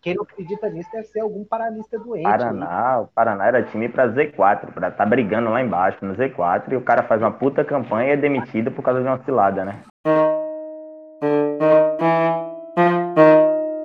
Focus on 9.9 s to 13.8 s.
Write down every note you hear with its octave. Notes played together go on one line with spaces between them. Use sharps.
D#3
D3
D#3
E3
F3
D#3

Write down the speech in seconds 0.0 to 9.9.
Quem não acredita nisso deve ser algum paranista doente. Paraná, o Paraná era time para Z4, para tá brigando lá embaixo no Z4 e o cara faz uma puta campanha e é demitido por causa de uma cilada, né?